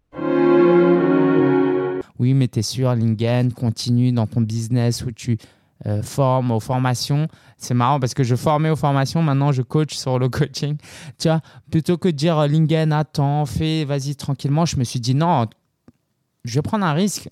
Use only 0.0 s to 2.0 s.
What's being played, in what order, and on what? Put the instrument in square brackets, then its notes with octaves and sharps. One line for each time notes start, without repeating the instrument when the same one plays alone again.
[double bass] D#3 [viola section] A#3 C#4 F4 C5
[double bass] F3
[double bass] D#3 [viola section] C#4 F#4 A#4
[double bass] C#3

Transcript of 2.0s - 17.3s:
oui, mais t'es sûr, Lingen, continue dans ton business où tu euh, formes aux formations. C'est marrant parce que je formais aux formations, maintenant je coach sur le coaching. Tu vois, plutôt que de dire, Lingen, attends, fais, vas-y tranquillement, je me suis dit, non, je vais prendre un risque.